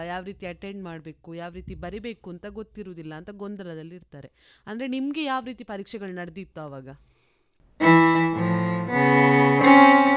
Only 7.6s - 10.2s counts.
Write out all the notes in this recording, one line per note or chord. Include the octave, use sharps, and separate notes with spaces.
E3 E4
A2 F3
C#3 B3
C4 C#4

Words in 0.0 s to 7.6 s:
ಯಾವ ರೀತಿ ಅಟೆಂಡ್ ಮಾಡಬೇಕು, ಯಾವ ರೀತಿ ಬರಿಬೇಕು ಅಂತ ಗೊತ್ತಿರುವುದಿಲ್ಲ ಅಂತ ಗೊಂದಲದಲ್ಲಿ ಇರ್ತಾರೆ. ಅಂದರೆ ನಿಮಗೆ ಯಾವ ರೀತಿ ಪರೀಕ್ಷೆಗಳು ನಡೆದಿತ್ತು ಆವಾಗ